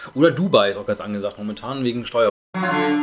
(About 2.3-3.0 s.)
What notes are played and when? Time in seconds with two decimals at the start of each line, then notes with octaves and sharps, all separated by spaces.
2.54 F#3
2.63 F4
2.71 D3